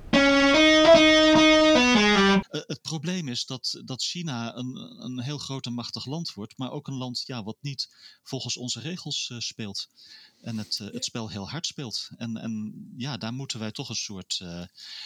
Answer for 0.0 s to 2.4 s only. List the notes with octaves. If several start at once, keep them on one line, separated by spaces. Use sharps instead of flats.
C#4
D#4
E4
D#4
D#4
B3
G#3
G3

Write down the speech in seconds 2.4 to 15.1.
het probleem is dat, dat China een, een heel groot en machtig land wordt, maar ook een land ja, wat niet volgens onze regels uh, speelt. En het, uh, het spel heel hard speelt. En, en ja, daar moeten wij toch een soort uh,